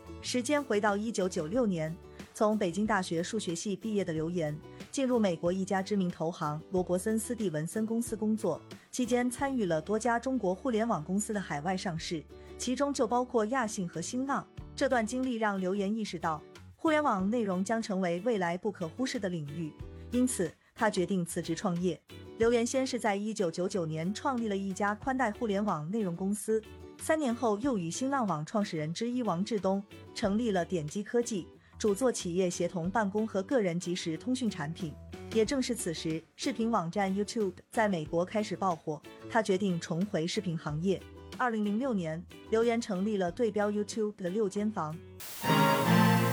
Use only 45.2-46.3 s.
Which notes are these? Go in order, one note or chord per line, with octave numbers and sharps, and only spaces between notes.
C3 D#3 G#3 C#4 A#5
A#2 F3 A3 C4 A5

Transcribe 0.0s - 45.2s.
时间回到一九九六年，从北京大学数学系毕业的刘岩，进入美国一家知名投行罗伯森斯蒂文森公司工作，期间参与了多家中国互联网公司的海外上市，其中就包括亚信和新浪。这段经历让刘岩意识到。互联网内容将成为未来不可忽视的领域，因此他决定辞职创业。刘岩先是在一九九九年创立了一家宽带互联网内容公司，三年后又与新浪网创始人之一王志东成立了点击科技，主做企业协同办公和个人即时通讯产品。也正是此时，视频网站 YouTube 在美国开始爆火，他决定重回视频行业。二零零六年，刘岩成立了对标 YouTube 的六间房。